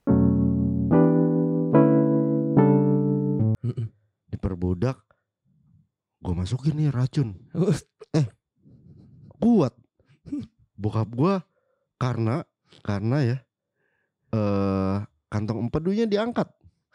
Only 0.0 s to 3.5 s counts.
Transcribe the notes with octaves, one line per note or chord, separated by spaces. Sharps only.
E2 B2 F#3 A3 C#4
E3 B3 D4 G4 B4
D3 A3 C#4 E4 B4
C#3 G3 D4 A4
A2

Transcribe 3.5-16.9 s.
Mm-mm. Diperbudak. Gue masukin nih racun. Uh. Kuat. Bokap gue karena karena ya eh kantong empedunya diangkat.